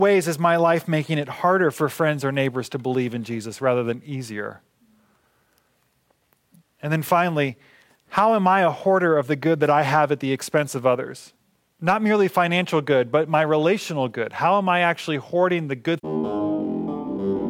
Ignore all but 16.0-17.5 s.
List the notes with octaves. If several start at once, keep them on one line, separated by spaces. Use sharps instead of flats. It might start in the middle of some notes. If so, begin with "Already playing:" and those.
D#2
G#2
D#3
F1
D3
C2
G2
A#1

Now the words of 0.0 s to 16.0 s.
ways is my life making it harder for friends or neighbors to believe in Jesus rather than easier? And then finally, how am I a hoarder of the good that I have at the expense of others? Not merely financial good, but my relational good. How am I actually hoarding the good